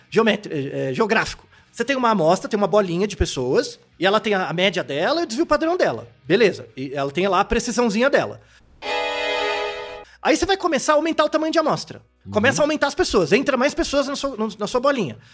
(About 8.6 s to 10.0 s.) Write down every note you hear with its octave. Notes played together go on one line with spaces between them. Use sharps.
D4 G#4 B4 D#5 E5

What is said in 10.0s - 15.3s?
Aí você vai começar a aumentar o tamanho de amostra. Começa a aumentar as pessoas, entra mais pessoas na sua, na sua bolinha.